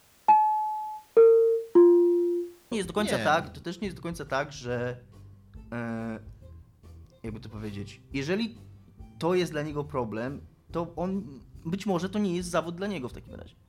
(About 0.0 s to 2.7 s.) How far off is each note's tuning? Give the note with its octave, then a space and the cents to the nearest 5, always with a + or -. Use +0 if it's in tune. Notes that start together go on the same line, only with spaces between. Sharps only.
A5 -45
A#4 -40
F4 -5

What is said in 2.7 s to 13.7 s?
nie jest do końca Nie. tak, to też nie jest do końca tak, że e, jakby to powiedzieć, jeżeli to jest dla niego problem, to on być może to nie jest zawód dla niego w takim razie.